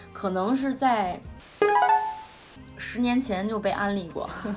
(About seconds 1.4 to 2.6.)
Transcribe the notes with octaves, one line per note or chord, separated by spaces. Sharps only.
G#4
G#5
B5
F#5
A5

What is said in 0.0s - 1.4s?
可能是在